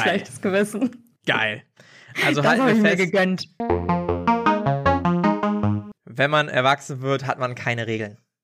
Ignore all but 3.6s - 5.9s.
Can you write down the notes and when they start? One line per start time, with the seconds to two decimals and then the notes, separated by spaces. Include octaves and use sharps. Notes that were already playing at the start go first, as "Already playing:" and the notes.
Already playing: A#3
3.70 F2
3.89 F3
4.09 F2
4.27 A#3
4.46 G#3 D#4
4.66 C#3
4.86 F2 C#4
5.05 F3
5.24 G#3 D#4
5.43 G#3
5.63 G#2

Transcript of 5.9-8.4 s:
wenn man erwachsen wird, hat man keine Regeln.